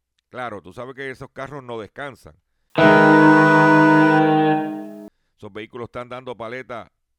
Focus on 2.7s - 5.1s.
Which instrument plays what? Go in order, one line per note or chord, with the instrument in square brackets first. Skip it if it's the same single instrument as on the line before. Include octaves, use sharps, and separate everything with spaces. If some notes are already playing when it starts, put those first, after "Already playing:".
[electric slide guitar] D#3 [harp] G#3 D#4 E5 [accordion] B4